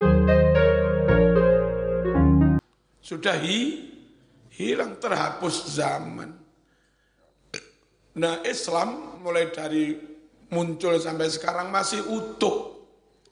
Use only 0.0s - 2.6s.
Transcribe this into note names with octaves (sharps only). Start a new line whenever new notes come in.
D#2 D#3 F#3 G#4 C5
C5 D#5
A#4 C#5
A#1 A#2 F3 A#4 C#5
G#4 C5
F#4
D#2 D#3 F#3 C#4 F4
D#4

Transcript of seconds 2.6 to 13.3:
sudah hi, hilang terhapus zaman. Nah Islam mulai dari muncul sampai sekarang masih utuh.